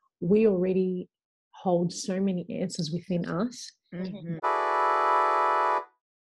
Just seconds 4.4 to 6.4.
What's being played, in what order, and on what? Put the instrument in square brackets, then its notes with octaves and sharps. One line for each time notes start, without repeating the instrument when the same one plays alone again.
[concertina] E4 F#4 G#4 A4 B4 D5